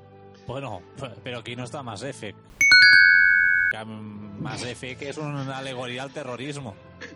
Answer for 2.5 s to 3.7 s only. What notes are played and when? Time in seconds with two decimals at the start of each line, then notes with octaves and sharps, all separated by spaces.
2.61 C#7
2.72 F#6
2.82 G#6
2.93 G6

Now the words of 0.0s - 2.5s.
Bueno, pero aquí no está Más F.